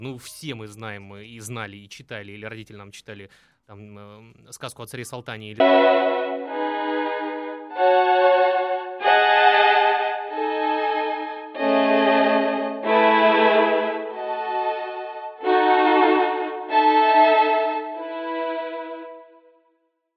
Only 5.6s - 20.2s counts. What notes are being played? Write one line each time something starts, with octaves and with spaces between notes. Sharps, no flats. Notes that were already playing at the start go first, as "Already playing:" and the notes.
Already playing: C#4 F#4 B4 E5
D#4 G#4 B4
F#4 C#5 F#5 A5
G#4 D#5 F#5 A5
D#4 A4 D#5 G#5
A3 C#4 G#4 D#5
A3 E4 G#4 B4 E5
F#4 A4 D#5 A5
D#4 F#4 A4
D#4 A4 E5 A5
E4 B4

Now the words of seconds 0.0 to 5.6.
ну, все мы знаем и знали, и читали, или родители нам читали там, э, сказку о царе Салтане или